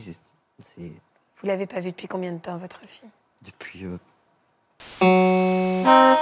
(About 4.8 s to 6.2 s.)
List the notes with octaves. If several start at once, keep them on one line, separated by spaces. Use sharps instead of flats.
F#3
C4 D#4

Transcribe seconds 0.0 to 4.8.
j'ai- C'est Vous l'avez pas vu depuis combien de temps, votre fille? Depuis euh,